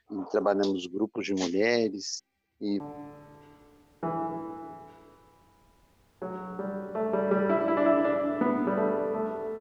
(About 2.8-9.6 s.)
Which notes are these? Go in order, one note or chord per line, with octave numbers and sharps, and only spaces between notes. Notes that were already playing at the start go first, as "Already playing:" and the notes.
Already playing: D3
E3
F#3
G3
A3
G3
G3
E4
E4
D4
E4
D4
B3
G3
A3
A3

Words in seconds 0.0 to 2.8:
Trabalhamos grupos de mulheres e